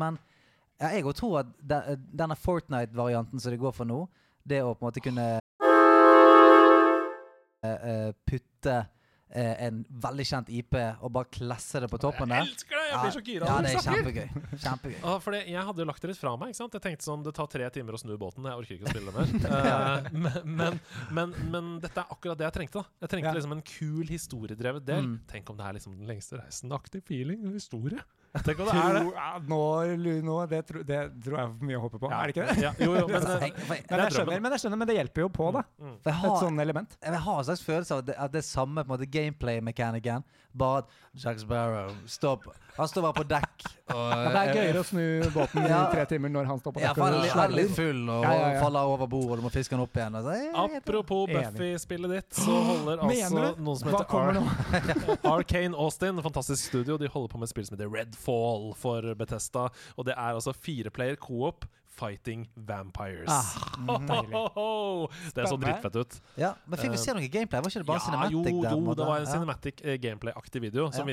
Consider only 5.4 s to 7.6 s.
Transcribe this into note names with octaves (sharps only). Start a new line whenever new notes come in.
E4 F#4 G#4 A4 C5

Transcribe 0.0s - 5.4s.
Men ja, jeg òg tror at de- denne Fortnite-varianten som det går for nå, det å på en måte kunne